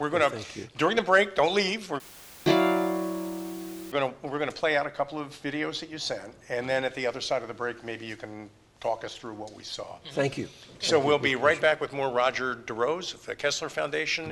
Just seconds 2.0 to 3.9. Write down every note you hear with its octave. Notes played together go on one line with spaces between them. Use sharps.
F#3 E4 D5 F5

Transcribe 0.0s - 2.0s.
We're going to, thank during the break, don't leave. We're